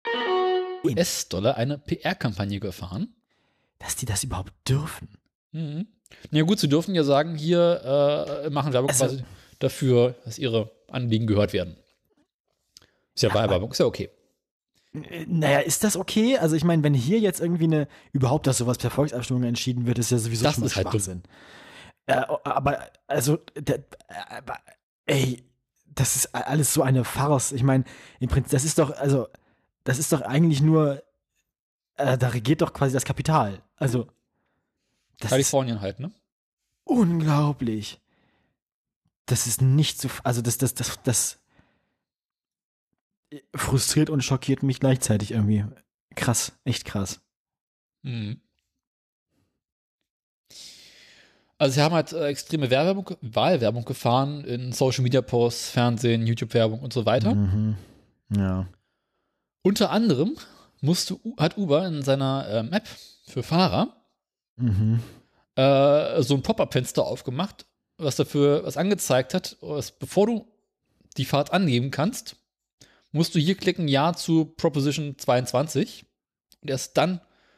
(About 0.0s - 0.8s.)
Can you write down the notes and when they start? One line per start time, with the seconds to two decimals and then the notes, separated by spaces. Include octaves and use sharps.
0.07 A#4
0.14 B3
0.21 A#4
0.27 F#4